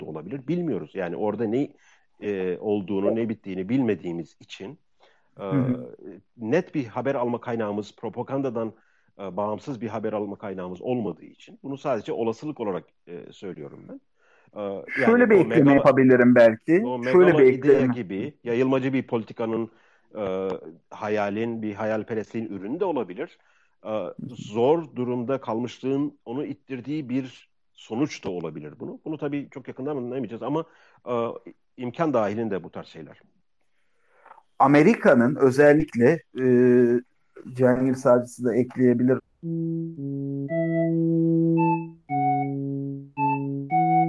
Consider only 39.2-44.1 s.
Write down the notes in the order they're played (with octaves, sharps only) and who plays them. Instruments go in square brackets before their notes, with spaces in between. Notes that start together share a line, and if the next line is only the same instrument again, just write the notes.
[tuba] E3
C#3
[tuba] E3 [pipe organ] E5
[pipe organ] A5
[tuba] C#3 [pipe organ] F#5
[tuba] C#3 [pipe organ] A5
[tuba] E3 [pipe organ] F#5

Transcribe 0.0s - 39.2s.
olabilir. Bilmiyoruz. Yani orada ne e, olduğunu, ne bittiğini bilmediğimiz için e, net bir haber alma kaynağımız, propagandadan e, bağımsız bir haber alma kaynağımız olmadığı için bunu sadece olasılık olarak e, söylüyorum ben. E, yani Şöyle bir ekleme megalo, yapabilirim belki. O Şöyle bir ekleme gibi yayılmacı bir politikanın e, hayalin, bir hayalperestliğin ürünü de olabilir. E, zor durumda kalmışlığın onu ittirdiği bir sonuç da olabilir bunu. Bunu tabii çok yakından anlayamayacağız ama e, imkan dahilinde bu tarz şeyler. Amerika'nın özellikle e, Cihangir Savcısı da ekleyebilir